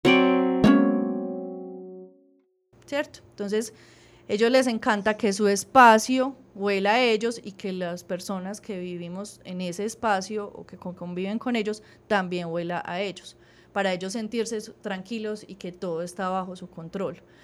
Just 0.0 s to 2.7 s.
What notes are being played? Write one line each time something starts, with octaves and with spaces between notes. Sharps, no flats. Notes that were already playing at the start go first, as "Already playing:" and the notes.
F#3 C4 C#5 D5
G#3 A#3 B3 C#4 D4 C#5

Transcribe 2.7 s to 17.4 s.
¿cierto? Entonces, ellos les encanta que su espacio huela a ellos y que las personas que vivimos en ese espacio o que conviven con ellos también huela a ellos. para ellos sentirse tranquilos y que todo está bajo su control.